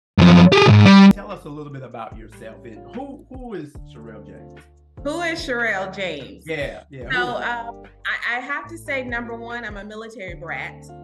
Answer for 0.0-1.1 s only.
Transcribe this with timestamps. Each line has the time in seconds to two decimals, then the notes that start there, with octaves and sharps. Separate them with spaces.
0.18 F#2 F3
0.52 G4 G#4
0.66 B1 G#2
0.85 G3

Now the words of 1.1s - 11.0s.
Tell us a little bit about yourself and who who is Cherelle James. Who is Cherelle James? Yeah, yeah. So um, I, I, have to say, number one, I'm a military brat,